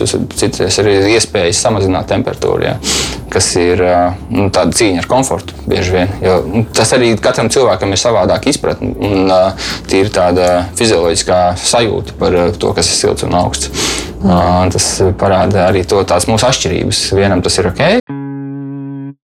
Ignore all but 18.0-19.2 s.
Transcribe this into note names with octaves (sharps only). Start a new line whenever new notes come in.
C#3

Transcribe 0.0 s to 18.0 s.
Jūs cities arī iespējas samazināt temperatūru, ja, kas ir nu, tāda cīņa ar komfortu bieži vien. Jo, nu, tas arī katram cilvēkam ir savādāk izpratne un tīri tāda fizioloģiskā sajūta par to, kas ir silts un augsts. Mm. Tas parāda arī to mūsu atšķirības. Vienam tas ir ok,